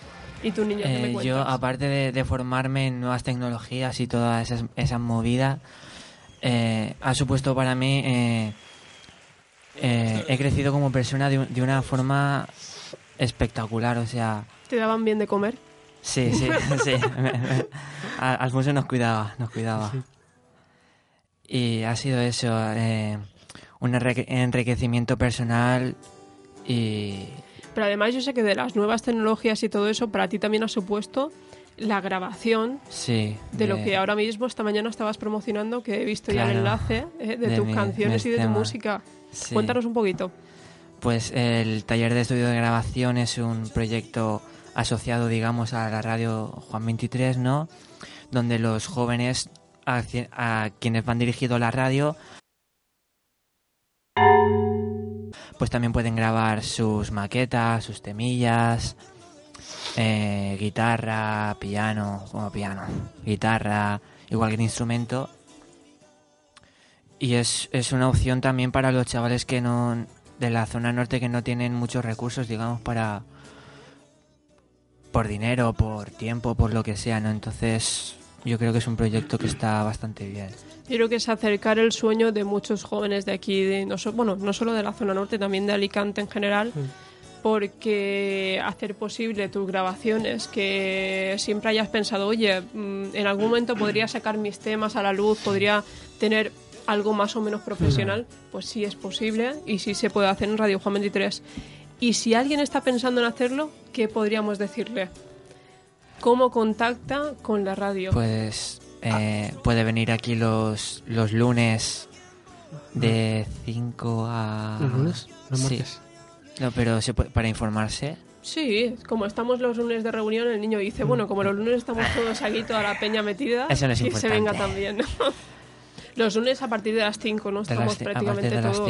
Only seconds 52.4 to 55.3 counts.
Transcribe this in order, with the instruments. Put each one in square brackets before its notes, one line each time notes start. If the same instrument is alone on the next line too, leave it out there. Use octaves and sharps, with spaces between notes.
[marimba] G2 A3 G#4 F#5 A#5 A6